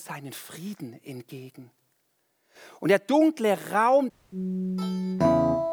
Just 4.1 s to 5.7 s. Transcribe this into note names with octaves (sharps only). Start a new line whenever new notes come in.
F#3
A4 G5
E2 C#3 E4